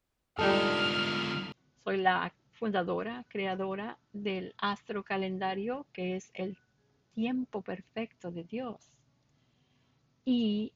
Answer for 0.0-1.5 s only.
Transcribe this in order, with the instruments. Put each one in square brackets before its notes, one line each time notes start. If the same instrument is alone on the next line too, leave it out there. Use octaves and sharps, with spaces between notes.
[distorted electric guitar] G#2 D3 [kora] G3 D#4 A4 [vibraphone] F4 D#6 [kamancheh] F6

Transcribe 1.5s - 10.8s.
soy la fundadora, creadora del astrocalendario, que es el tiempo perfecto de Dios. Y